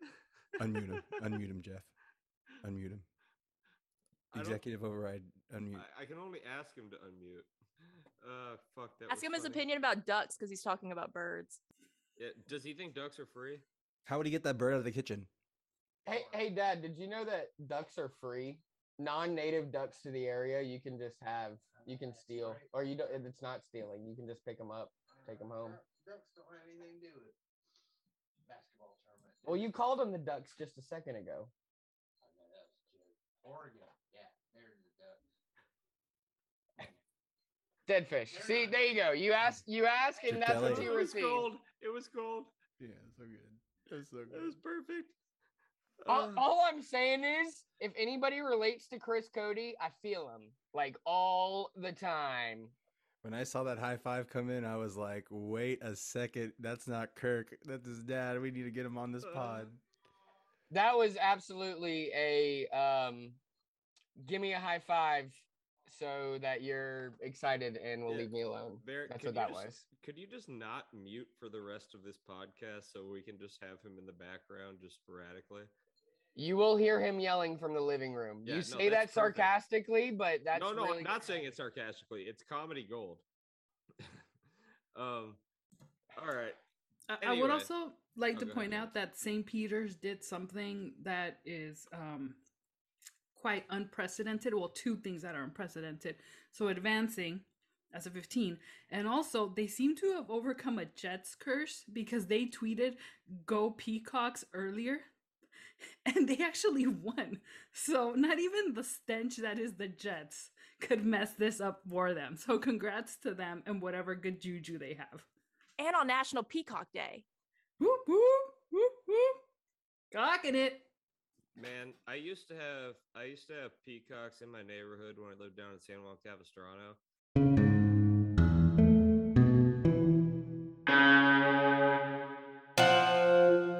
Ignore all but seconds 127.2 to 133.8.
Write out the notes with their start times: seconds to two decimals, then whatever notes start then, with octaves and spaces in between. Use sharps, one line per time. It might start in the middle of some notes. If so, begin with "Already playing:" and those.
127.36 C#3
127.57 G#2
128.38 E2
128.78 A3
129.36 B2
129.85 E3
130.88 C#3
132.78 F3 F#5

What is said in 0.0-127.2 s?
Unmute him. Unmute him, Jeff. Unmute him. Executive override. Unmute. I, I can only ask him to unmute. Uh, fuck that. Ask was him his opinion about ducks because he's talking about birds. Yeah, does he think ducks are free? How would he get that bird out of the kitchen? Hey, hey, Dad, did you know that ducks are free? Non-native ducks to the area, you can just have, you can steal, or you don't. It's not stealing. You can just pick them up, take them home. Ducks don't have anything to do with basketball tournament. Well, you called them the ducks just a second ago. I know that was a joke. Oregon, yeah, there's the ducks. Dead fish. See, there you go. You ask, you ask, and that's what Chick-fil-A. you it was receive. cold. It was cold. Yeah, so good. That's so good. It was perfect. All, Uh, all I'm saying is, if anybody relates to Chris Cody, I feel him like all the time. When I saw that high five come in, I was like, wait a second. That's not Kirk. That's his dad. We need to get him on this Uh, pod. That was absolutely a um, give me a high five so that you're excited and will Yeah. leave me alone. Barrett, That's what that just- was. Could you just not mute for the rest of this podcast so we can just have him in the background just sporadically? You will hear him yelling from the living room. Yeah, you no, say that that's perfect. sarcastically, but that's no, no, really I'm not saying it sarcastically. It's comedy gold. um, all right. I, I would also like Oh, to go ahead, point out that St. Peter's did something that is um, quite unprecedented. Well, two things that are unprecedented. So advancing as a 15, and also they seem to have overcome a Jets curse because they tweeted "Go Peacocks" earlier. And they actually won. So not even the stench that is the Jets could mess this up for them. So congrats to them and whatever good juju they have. And on National Peacock Day. Whoop whoop whoop whoop. Cocking it. Man, I used to have I used to have peacocks in my neighborhood when I lived down in San Juan Capistrano.